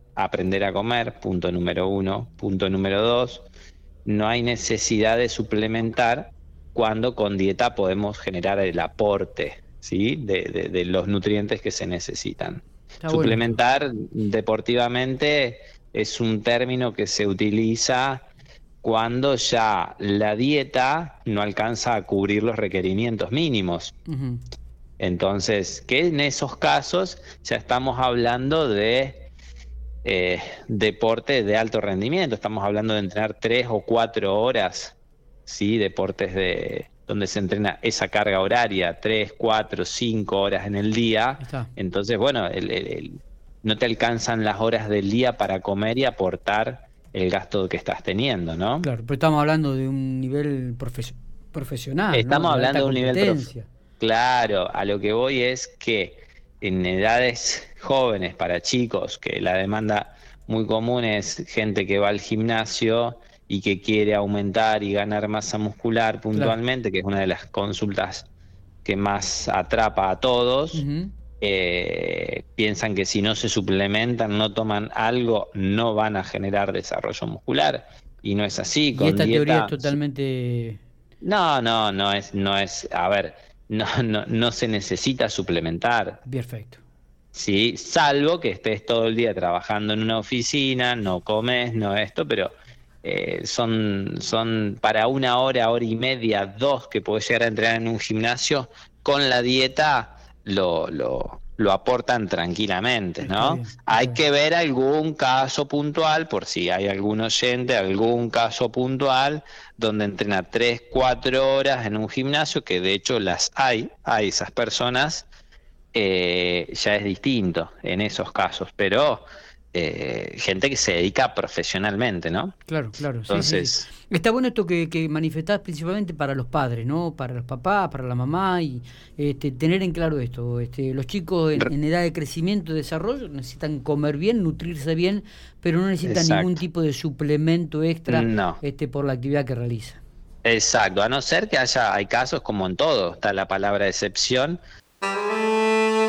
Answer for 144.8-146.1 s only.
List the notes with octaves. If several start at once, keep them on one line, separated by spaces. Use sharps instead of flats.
G3
G#3
A3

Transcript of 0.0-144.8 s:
aprender a comer, punto número uno. Punto número dos, no hay necesidad de suplementar cuando con dieta podemos generar el aporte ¿sí? de, de los nutrientes que se necesitan. Suplementar deportivamente es un término que se utiliza cuando ya la dieta no alcanza a cubrir los requerimientos mínimos. Entonces, que en esos casos ya estamos hablando de eh, deportes de alto rendimiento, estamos hablando de entrenar tres o cuatro horas, ¿sí? deportes de, donde se entrena esa carga horaria, 3, 4, 5 horas en el día. Entonces, bueno, no te alcanzan las horas del día para comer y aportar el gasto que estás teniendo, ¿no? Claro, pero estamos hablando de un nivel profesional. Estamos hablando de, un nivel Claro, a lo que voy es que en edades jóvenes para chicos, que la demanda muy común es gente que va al gimnasio y que quiere aumentar y ganar masa muscular puntualmente, que es una de las consultas que más atrapa a todos, eh, piensan que si no se suplementan, no toman algo, no van a generar desarrollo muscular. Y no es así. Con ¿Y esta teoría es totalmente... No, no, no es, no es, a ver, no, no, no se necesita suplementar. Perfecto. Sí, salvo que estés todo el día trabajando en una oficina, no comes, no esto, pero eh, son, son para una hora, hora y media, dos que puedes llegar a entrenar en un gimnasio, con la dieta lo, lo, lo aportan tranquilamente, ¿no? Hay que ver algún caso puntual, por si hay algún oyente, algún caso puntual, donde entrena tres, cuatro horas en un gimnasio, que de hecho las hay, hay esas personas, eh, ya es distinto en esos casos, pero eh, gente que se dedica profesionalmente, ¿no? Claro, claro. Entonces, está bueno esto que, que manifestás principalmente para los padres, ¿no? Para los papás, para la mamá y este, tener en claro esto. Este, los chicos en, edad de crecimiento y desarrollo necesitan comer bien, nutrirse bien, pero no necesitan ningún tipo de suplemento extra este, por la actividad que realizan. Exacto, a no ser que haya, hay casos como en todo, está la palabra excepción,